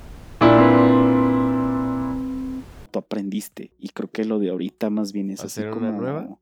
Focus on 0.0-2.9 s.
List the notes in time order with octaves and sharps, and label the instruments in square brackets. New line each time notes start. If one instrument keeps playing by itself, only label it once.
[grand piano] A#2 D4 E4
[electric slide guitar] C4 B4